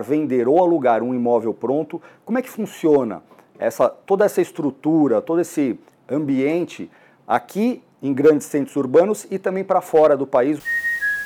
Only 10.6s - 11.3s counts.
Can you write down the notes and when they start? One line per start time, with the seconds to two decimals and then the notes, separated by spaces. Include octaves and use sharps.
10.65 A#6
10.83 A#6
11.01 G#6